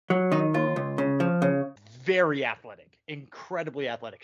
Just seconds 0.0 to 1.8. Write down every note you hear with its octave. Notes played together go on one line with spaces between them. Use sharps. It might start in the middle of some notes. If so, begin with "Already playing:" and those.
F#3
D#3 D#4
D#2 F4
C#2
C#3
F3
C#3